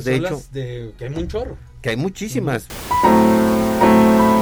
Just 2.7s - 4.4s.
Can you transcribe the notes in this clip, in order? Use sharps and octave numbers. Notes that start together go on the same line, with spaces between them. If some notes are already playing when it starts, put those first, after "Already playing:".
B5
A2 F#3 A3 C4 A#5
A2 F#3 A3 C4 A#5
B5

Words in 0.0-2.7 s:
son De hecho, las de, que hay un chorro. que hay muchísimas.